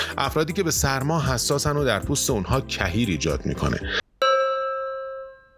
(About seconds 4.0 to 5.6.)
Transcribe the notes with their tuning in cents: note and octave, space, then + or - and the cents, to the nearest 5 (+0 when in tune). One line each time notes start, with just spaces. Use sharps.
C5 +35 E6 +0